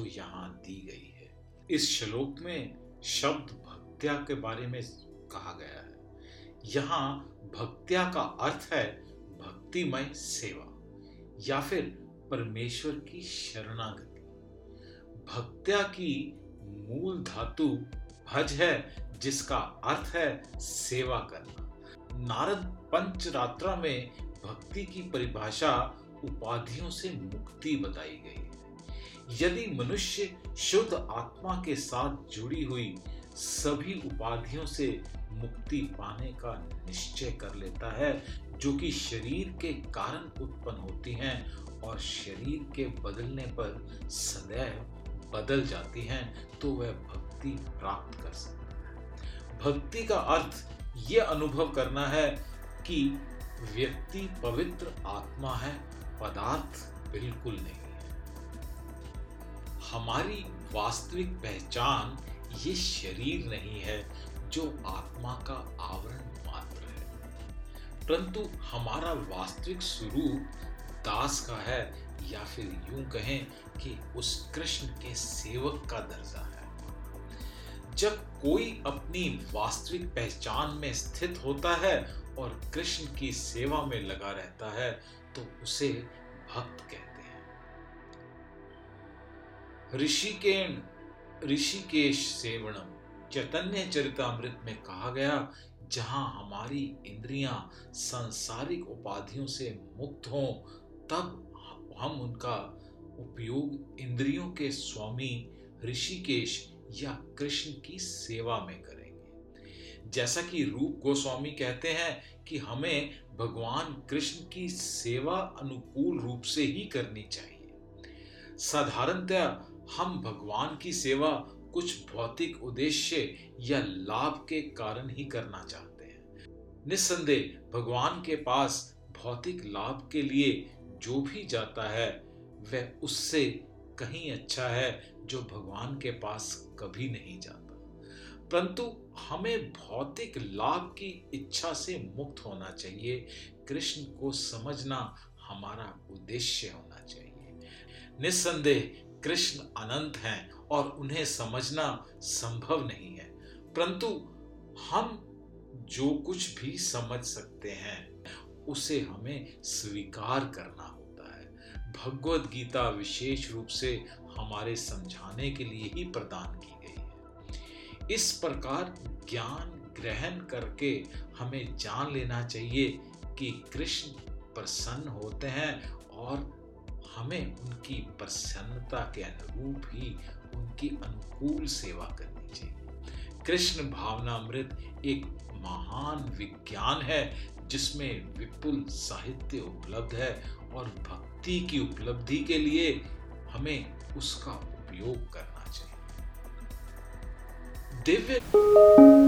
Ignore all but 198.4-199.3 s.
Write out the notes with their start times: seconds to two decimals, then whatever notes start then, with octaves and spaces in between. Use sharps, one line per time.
198.54 G#4
198.76 D#5
198.98 C#4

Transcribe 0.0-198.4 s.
यहाँ दी गई है। इस श्लोक में शब्द भक्त्या के बारे में कहा गया है। यहाँ भक्त्या का अर्थ है भक्तिमय सेवा, या फिर परमेश्वर की शरणागति। भक्त्या की मूल धातु भज है, जिसका अर्थ है सेवा करना। नारद पंचरात्रा में भक्ति की परिभाषा उपाधियों से मुक्ति बताई गई है। यदि मनुष्य शुद्ध आत्मा के साथ जुड़ी हुई सभी उपाधियों से मुक्ति पाने का निश्चय कर लेता है, जो कि शरीर के कारण उत्पन्न होती हैं और शरीर के बदलने पर सदैव बदल जाती हैं तो वह भक्ति प्राप्त कर सकता है। भक्ति का अर्थ यह अनुभव करना है कि व्यक्ति पवित्र आत्मा है, पदार्थ बिल्कुल नहीं है। हमारी वास्तविक पहचान ये शरीर नहीं है जो आत्मा का आवरण मात्र है। परंतु हमारा वास्तविक स्वरूप दास का है, या फिर यूँ कहें कि उस कृष्ण के सेवक का दर्जा है। जब कोई अपनी वास्तविक पहचान में स्थित होता है और कृष्ण की सेवा में लगा रहता है तो उसे भक्त कहते हैं। ऋषिकेण ऋषिकेश सेवणम चैतन्य चरितमृत में कहा गया, जहाँ हमारी इंद्रियाँ सांसारिक उपाधियों से मुक्त हों, तब हम उनका उपयोग इंद्रियों के स्वामी ऋषिकेश या कृष्ण की सेवा में करेंगे। जैसा कि रूप गोस्वामी कहते हैं कि हमें भगवान कृष्ण की सेवा अनुकूल रूप से ही करनी चाहिए। साधारणतया हम भगवान की सेवा कुछ भौतिक उद्देश्य या लाभ के कारण ही करना चाहते हैं। निस्संदेह भगवान के पास भौतिक लाभ के लिए जो भी जाता है, वह उससे कहीं अच्छा है जो भगवान के पास कभी नहीं जाता। परंतु हमें भौतिक लाभ की इच्छा से मुक्त होना चाहिए। कृष्ण को समझना हमारा उद्देश्य होना चाहिए। निस्संदेह कृष्ण अनंत हैं और उन्हें समझना संभव नहीं है। परंतु हम जो कुछ भी समझ सकते हैं, उसे हमें स्वीकार करना होता है। भगवत गीता विशेष रूप से हमारे समझाने के लिए ही प्रदान की गई है। इस प्रकार ज्ञान ग्रहण करके हमें जान लेना चाहिए कि कृष्ण प्रसन्न होते हैं और हमें उनकी प्रसन्नता के अनुरूप ही उनकी अनुकूल सेवा करनी चाहिए। कृष्ण भावनामृत एक महान विज्ञान है, जिसमें विपुल साहित्य उपलब्ध है और भक्ति की उपलब्धि के लिए हमें उसका उपयोग करना चाहिए। दिव्य